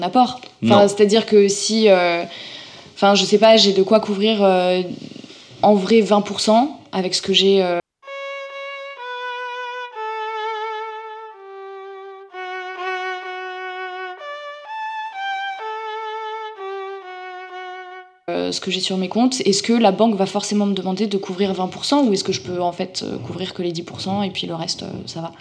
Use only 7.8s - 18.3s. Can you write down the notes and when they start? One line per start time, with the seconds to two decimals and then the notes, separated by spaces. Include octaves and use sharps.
8.05 C#5
8.53 C#5
9.00 B4
9.94 A4
11.36 G4
12.31 F#4
12.78 F#4
13.26 F#4
14.20 D5
14.68 A5
15.15 G5
15.62 A4
16.57 G4
17.04 F#4
17.52 F#4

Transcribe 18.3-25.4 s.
ce que j'ai sur mes comptes, est-ce que la banque va forcément me demander de couvrir 20% ou est-ce que je peux en fait couvrir que les 10% et puis le reste ça va?